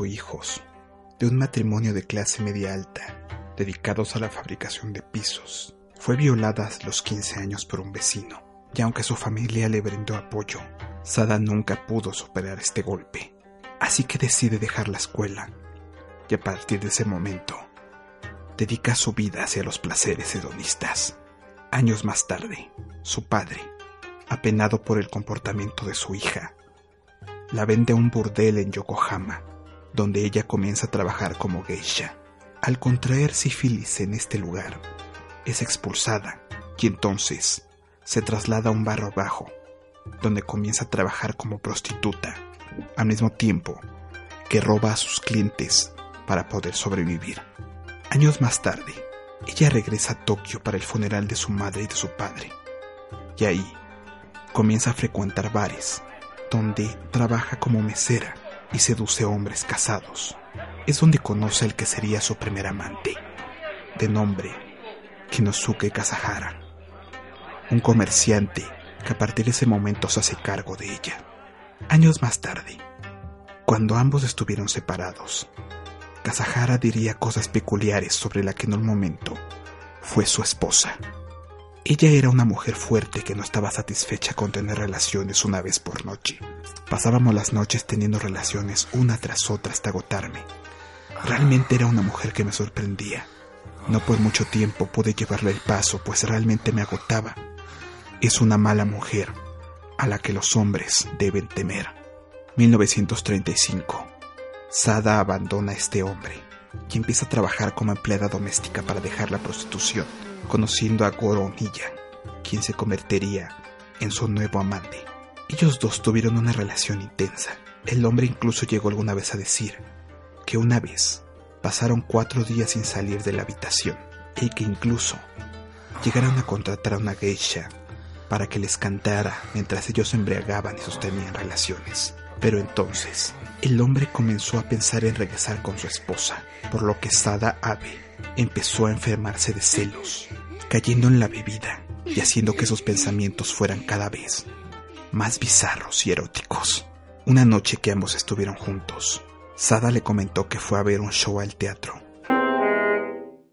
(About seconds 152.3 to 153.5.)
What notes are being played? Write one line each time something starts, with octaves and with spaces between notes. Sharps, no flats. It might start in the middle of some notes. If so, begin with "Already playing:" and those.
Already playing: E2 C3 E3 C4
G#3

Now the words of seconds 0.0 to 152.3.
hijos, de un matrimonio de clase media alta, dedicados a la fabricación de pisos. Fue violada a los 15 años por un vecino, y aunque su familia le brindó apoyo, Sada nunca pudo superar este golpe. Así que decide dejar la escuela, y a partir de ese momento, dedica su vida hacia los placeres hedonistas. Años más tarde, su padre, apenado por el comportamiento de su hija, la vende a un burdel en Yokohama, donde ella comienza a trabajar como geisha. Al contraer sífilis en este lugar, es expulsada y entonces se traslada a un barrio bajo, donde comienza a trabajar como prostituta, al mismo tiempo que roba a sus clientes para poder sobrevivir. Años más tarde, ella regresa a Tokio para el funeral de su madre y de su padre. Y ahí comienza a frecuentar bares, donde trabaja como mesera y seduce hombres casados. Es donde conoce al que sería su primer amante, de nombre Kinosuke Kasahara, un comerciante que a partir de ese momento se hace cargo de ella. Años más tarde, cuando ambos estuvieron separados, Kasahara diría cosas peculiares sobre la que en un momento fue su esposa. Ella era una mujer fuerte que no estaba satisfecha con tener relaciones una vez por noche. Pasábamos las noches teniendo relaciones una tras otra hasta agotarme. Realmente era una mujer que me sorprendía. No por mucho tiempo pude llevarle el paso, pues realmente me agotaba. Es una mala mujer a la que los hombres deben temer. 1935. Sada abandona a este hombre y empieza a trabajar como empleada doméstica para dejar la prostitución, conociendo a Goro Oniya, quien se convertiría en su nuevo amante. Ellos dos tuvieron una relación intensa. El hombre incluso llegó alguna vez a decir que una vez pasaron cuatro días sin salir de la habitación y que incluso llegaron a contratar a una geisha para que les cantara mientras ellos embriagaban y sostenían relaciones. Pero entonces, el hombre comenzó a pensar en regresar con su esposa, por lo que Sada Abe empezó a enfermarse de celos, cayendo en la bebida y haciendo que sus pensamientos fueran cada vez más bizarros y eróticos. Una noche que ambos estuvieron juntos, Sada le comentó que fue a ver un show al teatro,